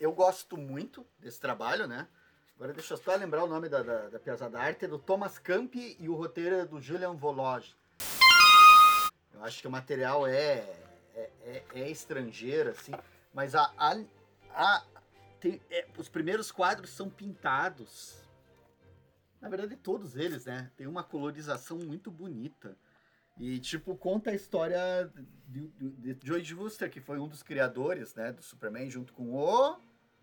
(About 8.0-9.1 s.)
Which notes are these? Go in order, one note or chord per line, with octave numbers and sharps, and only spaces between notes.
C6
F6
D#6